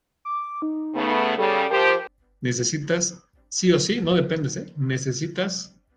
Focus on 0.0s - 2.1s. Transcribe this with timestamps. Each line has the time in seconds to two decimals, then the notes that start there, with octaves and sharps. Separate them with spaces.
0.25 D6
0.62 D#4
0.95 C#3 A3 B3
1.38 C#3 G3 A4
1.71 F3 G4 A#4 C5